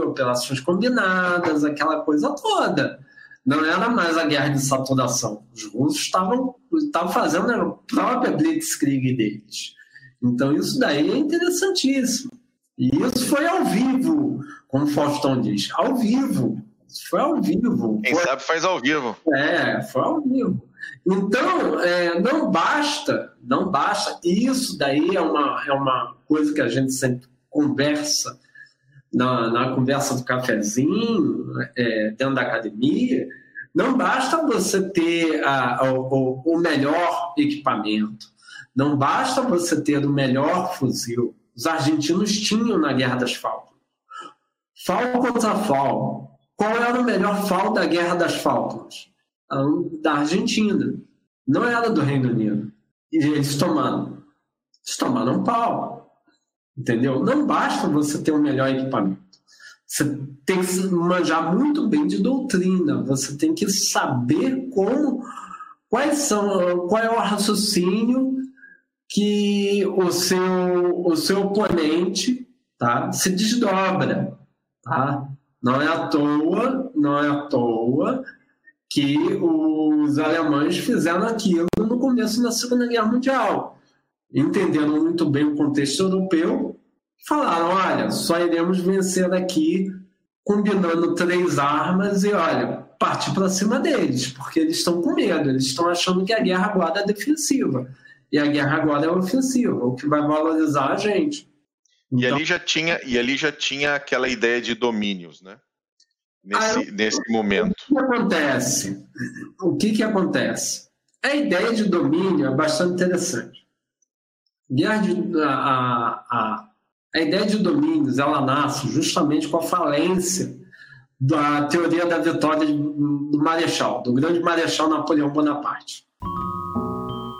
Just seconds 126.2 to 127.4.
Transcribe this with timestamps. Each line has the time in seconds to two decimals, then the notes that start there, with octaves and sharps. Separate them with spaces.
126.22 F#2 F3 C#4 E4 B5 C#6
126.36 A2 F#3 D#6
126.75 B1
127.09 B2 A#3 G7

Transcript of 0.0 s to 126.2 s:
operações combinadas, aquela coisa toda não era mais a guerra de saturação. Os russos estavam, fazendo a própria blitzkrieg deles. Então isso daí é interessantíssimo. E isso foi ao vivo, como o Faustão diz, ao vivo. Isso foi ao vivo. Quem foi... sabe faz ao vivo. É, foi ao vivo. Então, é, não basta, não basta. Isso daí é uma, é uma coisa que a gente sempre conversa na, na conversa do cafezinho, é, dentro da academia, não basta você ter a, o, o melhor equipamento, não basta você ter o melhor fuzil. Os argentinos tinham na Guerra das Falcons. FAL contra FAL. Qual era o melhor FAL da Guerra das Falcons? Da Argentina. Não era do Reino Unido. E eles tomaram. Eles tomaram pau. Entendeu? Não basta você ter o um melhor equipamento. Você tem que manjar muito bem de doutrina, você tem que saber como, quais são, qual é o raciocínio que o seu, o seu oponente tá, se desdobra. Tá? Não é à toa, não é à toa que os alemães fizeram aquilo no começo da Segunda Guerra Mundial, entendendo muito bem o contexto europeu, falaram: olha, só iremos vencer aqui combinando três armas e olha, partir para cima deles, porque eles estão com medo, eles estão achando que a guerra agora é defensiva e a guerra agora é ofensiva, o que vai valorizar a gente. E então, ali já tinha e ali já tinha aquela ideia de domínios, né? Nesse, aí, nesse momento. O que acontece? O que, que acontece? A ideia de domínio é bastante interessante. Guerra de, a, a, a ideia de domínios ela nasce justamente com a falência da teoria da vitória do Marechal, do grande Marechal Napoleão Bonaparte.